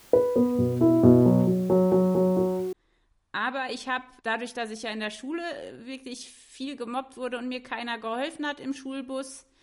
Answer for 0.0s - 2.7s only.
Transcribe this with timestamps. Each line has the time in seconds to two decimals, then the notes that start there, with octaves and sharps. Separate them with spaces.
0.13 B4
0.36 B3
0.58 B2
0.81 E4
1.03 B2
1.26 F#3
1.47 F#3
1.70 F#3
1.92 F#3
2.15 F#3
2.37 F#4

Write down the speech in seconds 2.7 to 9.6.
Aber ich habe dadurch, dass ich ja in der Schule wirklich viel gemobbt wurde und mir keiner geholfen hat im Schulbus,